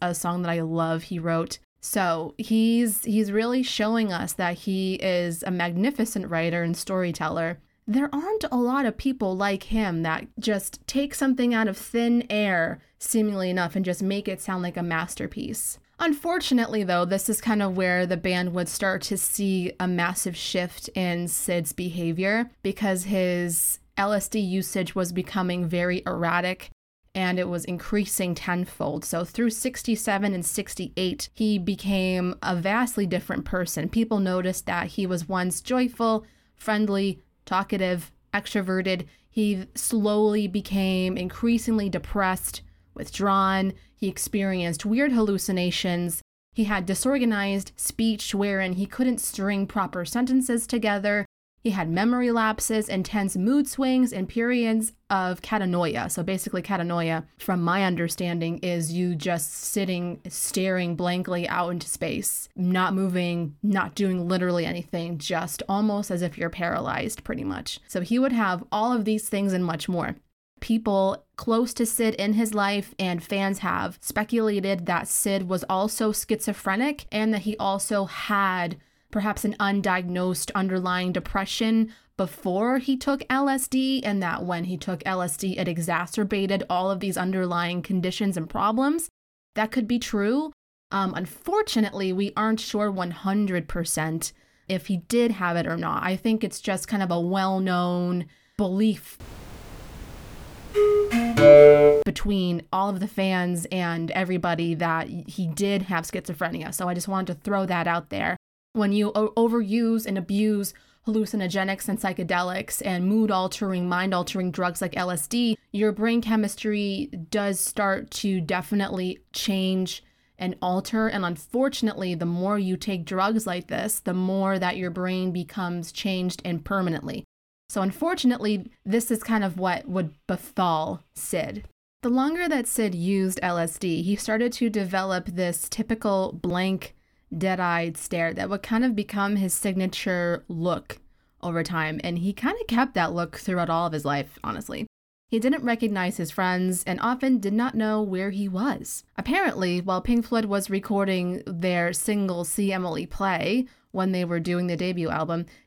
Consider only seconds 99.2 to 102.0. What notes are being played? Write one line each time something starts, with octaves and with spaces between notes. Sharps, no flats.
G#4
A#3
D3 E4
A4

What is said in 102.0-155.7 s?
between all of the fans and everybody that he did have schizophrenia. So I just wanted to throw that out there. When you overuse and abuse hallucinogenics and psychedelics and mood altering, mind altering drugs like LSD, your brain chemistry does start to definitely change and alter. And unfortunately, the more you take drugs like this, the more that your brain becomes changed and permanently. So, unfortunately, this is kind of what would befall Syd. The longer that Syd used LSD, he started to develop this typical blank dead eyed stare that would kind of become his signature look over time, and he kind of kept that look throughout all of his life, honestly. He didn't recognize his friends and often did not know where he was. Apparently, while Pink Floyd was recording their single See Emily Play when they were doing the debut album,